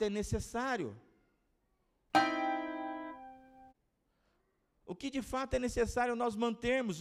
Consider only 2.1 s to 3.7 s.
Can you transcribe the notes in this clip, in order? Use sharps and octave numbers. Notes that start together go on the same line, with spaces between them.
C4 D#4 E4 G5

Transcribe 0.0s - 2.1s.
é necessário.